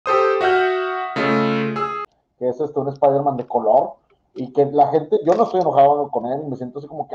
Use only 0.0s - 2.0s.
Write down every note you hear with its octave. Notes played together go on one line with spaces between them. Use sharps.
G4 A4 C5 D#6
F#4 E5 F#5 F6 G6
C#3 A3 F4 D#5
G#4 E6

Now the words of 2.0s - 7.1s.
que es este, un Spider-Man de color, y que la gente, yo no estoy enojado con él, me siento así como que,